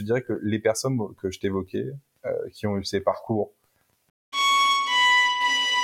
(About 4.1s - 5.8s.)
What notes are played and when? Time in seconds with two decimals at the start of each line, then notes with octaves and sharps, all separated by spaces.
4.35 C#6
4.88 B5
5.42 B5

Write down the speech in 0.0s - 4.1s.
dirais que les personnes que je t'évoquais qui ont eu ces parcours